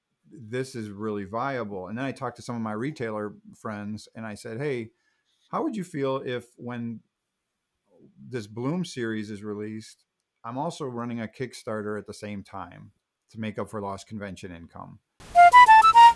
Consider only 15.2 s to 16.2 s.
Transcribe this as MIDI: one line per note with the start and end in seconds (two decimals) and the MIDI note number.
15.36 15.48 77
15.53 15.64 83
15.67 15.81 81
15.83 15.90 88
15.94 16.07 82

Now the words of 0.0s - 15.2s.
this is really viable. And then I talked to some of my retailer friends and I said, hey, how would you feel if when this Bloom series is released, I'm also running a Kickstarter at the same time to make up for lost convention income?